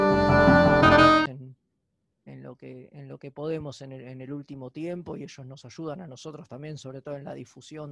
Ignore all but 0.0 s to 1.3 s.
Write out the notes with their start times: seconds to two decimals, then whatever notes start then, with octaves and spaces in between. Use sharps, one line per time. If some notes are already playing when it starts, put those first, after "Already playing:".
Already playing: G3 D4
0.11 F1
0.29 F1
0.47 F2
0.65 F1
0.82 F1 D#4
0.91 D4
0.98 D#4